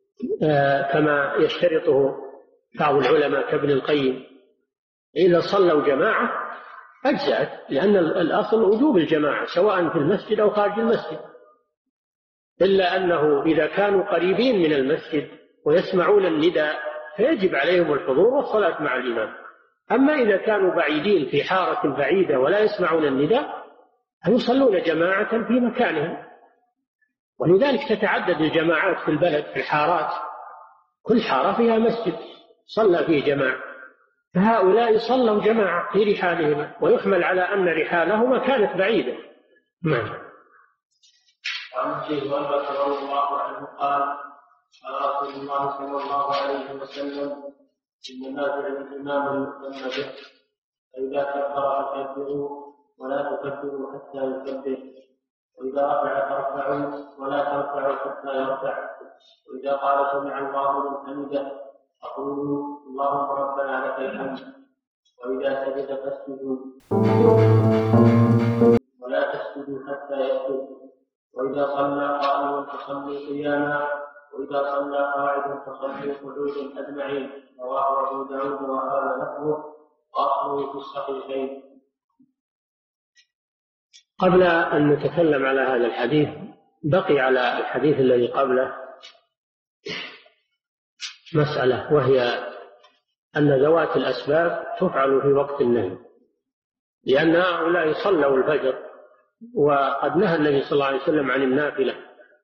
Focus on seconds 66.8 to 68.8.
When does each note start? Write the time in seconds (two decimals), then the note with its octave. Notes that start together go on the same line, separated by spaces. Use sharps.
66.91 A2 G3
67.08 A2 A3
67.20 A#3
67.25 A2 A3
67.59 A2
67.93 A#2 A#3
68.27 A#2
68.61 A#2 A#3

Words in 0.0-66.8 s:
آه، كما يشترطه بعض العلماء كابن القيم. إذا صلوا جماعة أجزأت لأن الأصل وجوب الجماعة سواء في المسجد أو خارج المسجد. إلا أنه إذا كانوا قريبين من المسجد ويسمعون النداء فيجب عليهم الحضور والصلاة مع الإمام. أما إذا كانوا بعيدين في حارة بعيدة ولا يسمعون النداء يصلون جماعة في مكانهم. ولذلك تتعدد الجماعات في البلد في الحارات. كل حارة فيها مسجد صلى فيه جماعة. فهؤلاء صلوا جماعة في رحالهما ويحمل على أن رحالهما كانت بعيدة. نعم. وعن ابي هريره رضي الله عنه قال قال رسول الله صلى الله عليه وسلم إن نازل الإمام يؤتم به فإذا كبر فكبروا ولا تكبروا حتى يكبر وإذا رفع فارفعوا ولا ترفعوا حتى يرفع وإذا قال سمع الله من حمده فقولوا اللهم ربنا لك الحمد وإذا سجد فاسجدوا